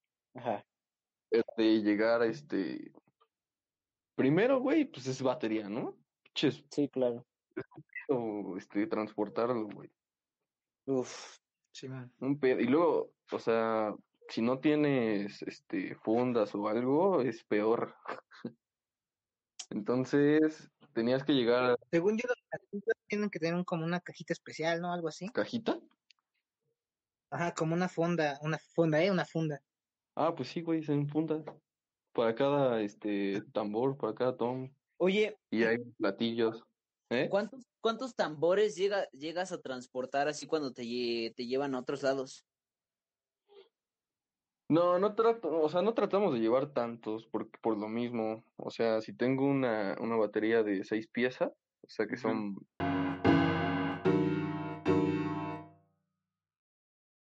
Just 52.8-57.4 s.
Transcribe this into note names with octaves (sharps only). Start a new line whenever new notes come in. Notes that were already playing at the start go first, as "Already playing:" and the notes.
Already playing: G#1 F#2 C#3 E3
G#1 F#2 C#3 E3
G2 D#3 F#3
G2 D#3 F#3